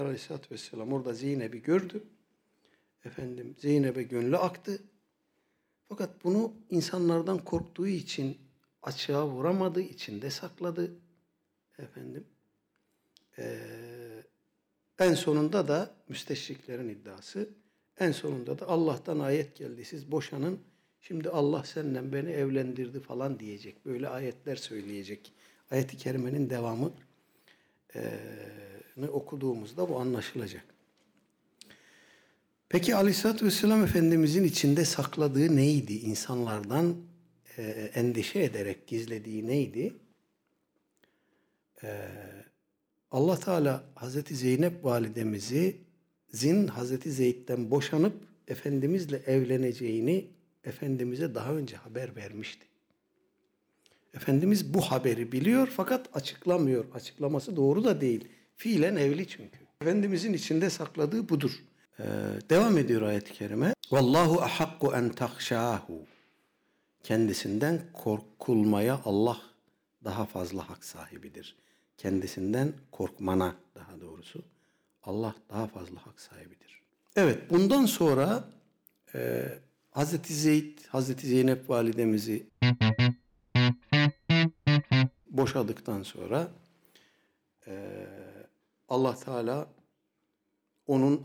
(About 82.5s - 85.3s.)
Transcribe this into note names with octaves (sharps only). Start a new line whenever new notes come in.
B2
A2
B2
B2
D3
E3
D3
C3